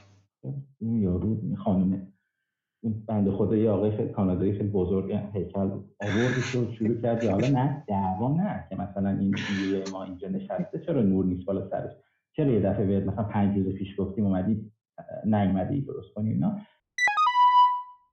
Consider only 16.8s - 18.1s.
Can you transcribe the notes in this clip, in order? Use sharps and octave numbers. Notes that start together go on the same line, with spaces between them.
B6
G#5
D#6
B5